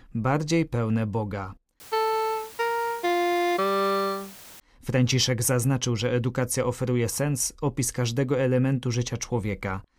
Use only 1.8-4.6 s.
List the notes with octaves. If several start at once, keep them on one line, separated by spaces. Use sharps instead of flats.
A4
A#4
F4
G3